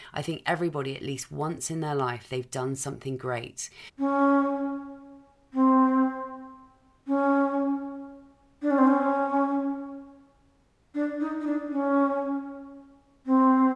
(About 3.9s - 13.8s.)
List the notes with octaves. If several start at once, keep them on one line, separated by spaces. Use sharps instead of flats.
C#4
C4
C#4
D4
C#4
C4
C#4
D4
D#4
D#4
D4
C#4
C4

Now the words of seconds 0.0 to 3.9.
I think everybody, at least once in their life, they've done something great.